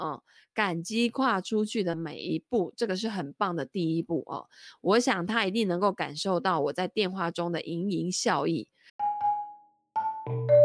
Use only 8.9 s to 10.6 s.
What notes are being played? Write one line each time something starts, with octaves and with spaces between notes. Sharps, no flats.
G#5
G#5
A5
B2
D5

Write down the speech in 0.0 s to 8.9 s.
嗯，感激跨出去的每一步，这个是很棒的第一步哦。我想他一定能够感受到我在电话中的盈盈笑意。